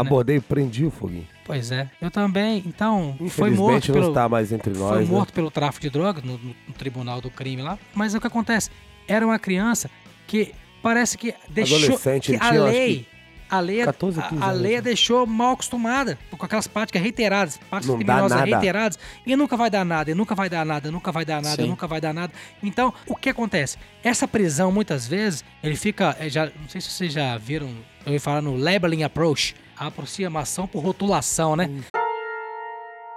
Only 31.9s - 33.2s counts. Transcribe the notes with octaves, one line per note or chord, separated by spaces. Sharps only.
A4 A#4 F5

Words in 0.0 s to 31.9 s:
Abordei e prendi o foguinho. Pois é. Eu também. Então, foi Infelizmente morto não pelo, está mais entre nós. foi né? morto pelo tráfico de drogas no, no- tribunal do crime lá. Mas o que acontece? Era uma criança que parece que deixou Adolescente, que ele a tinha, acho lei, a lei, 14, a- 15 a, lei a anos. deixou mal acostumada com aquelas práticas reiteradas, práticas Não criminosas reiteradas e nunca vai dar nada, e nunca vai dar nada, nunca vai dar nada, Sim. nunca vai dar nada. Então, o que acontece? Essa prisão muitas vezes ele fica, é, já, não sei se vocês já viram, eu ia falar no labeling approach, a aproximação por rotulação, né?